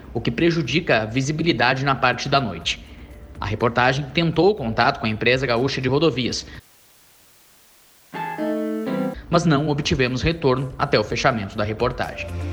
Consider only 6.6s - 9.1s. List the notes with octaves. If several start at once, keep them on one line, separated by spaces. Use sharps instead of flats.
E2 G#4 A5
A3 D#4
E3 G3 B3 C4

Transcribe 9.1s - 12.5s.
mas não obtivemos retorno até o fechamento da reportagem.